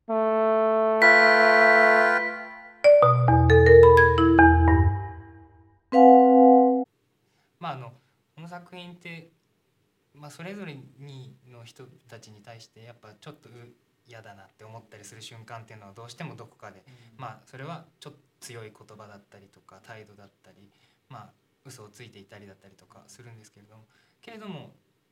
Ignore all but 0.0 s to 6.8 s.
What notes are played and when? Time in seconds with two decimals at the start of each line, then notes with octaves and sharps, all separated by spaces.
0.10 A3
1.02 F4 B4 G5 B6
2.84 D5
3.03 B2
3.28 E2
3.50 A4
3.66 A#4
3.83 B5
3.97 G#6
4.18 E4
4.38 E2
4.68 G2
5.92 C4 B4 F5 F#5 G#5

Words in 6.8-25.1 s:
まああのこの作品ってまあ、それぞれにの人たちに対してやっぱちょっと嫌だなって思ったりする瞬間っていうのはどうしてもどこかで、うん、まあそれはちょっと強い言葉だったりとか態度だったりまあ嘘をついていたりだったりとかするんですけれどもけれども